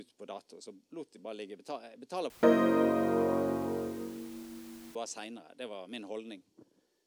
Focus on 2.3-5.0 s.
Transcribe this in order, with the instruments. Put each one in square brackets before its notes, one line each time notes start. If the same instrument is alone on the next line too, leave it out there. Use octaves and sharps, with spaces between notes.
[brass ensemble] F#2 C#3 [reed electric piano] A#3 E4 [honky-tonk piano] A#4 C5 D#5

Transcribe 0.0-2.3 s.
ut på dato, så lot de bare ligge. Betale,